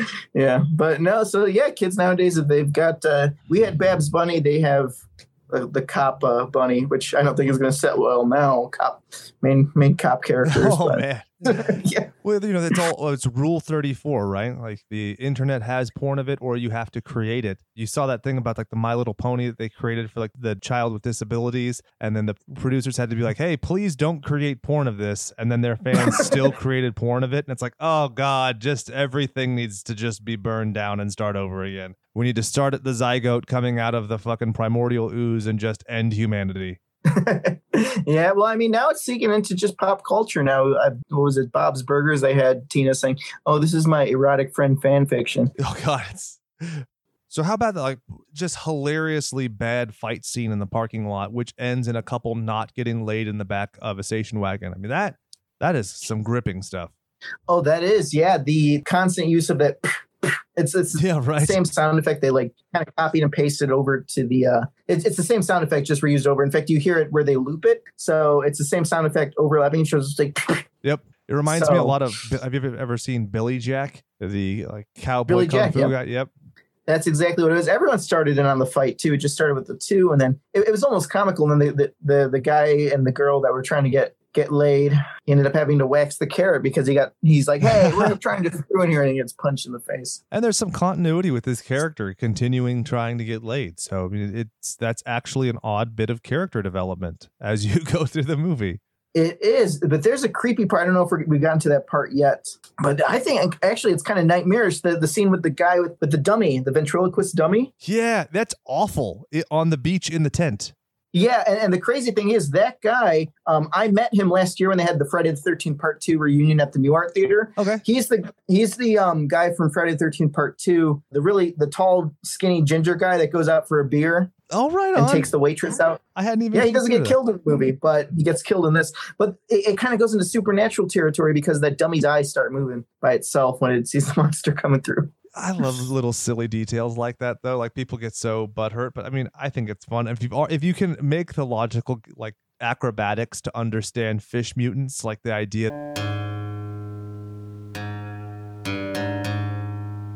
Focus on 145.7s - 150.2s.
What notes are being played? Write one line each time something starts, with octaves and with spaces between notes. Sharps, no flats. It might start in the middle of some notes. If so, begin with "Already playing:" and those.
Already playing: D3
G#2
G#2
G2
G#2
G#2